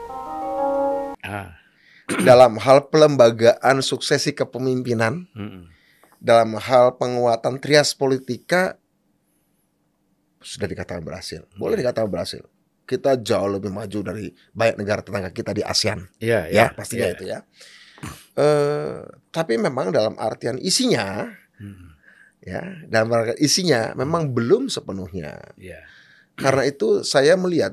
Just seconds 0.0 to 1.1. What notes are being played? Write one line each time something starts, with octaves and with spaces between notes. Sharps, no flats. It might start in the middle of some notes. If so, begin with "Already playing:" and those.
Already playing: A#4
C4
D#4
C#5
C#4
C#4
A#4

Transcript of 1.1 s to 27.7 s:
Ah, dalam hal pelembagaan suksesi kepemimpinan, mm-mm. dalam hal penguatan trias politika sudah dikatakan berhasil. Boleh dikatakan berhasil. Kita jauh lebih maju dari banyak negara tetangga kita di ASEAN. Iya, Ya, iya, pastinya iya. itu ya. Eh, tapi memang dalam artian isinya, Mm, ya, dalam artian isinya memang belum sepenuhnya. Iya. Karena itu saya melihat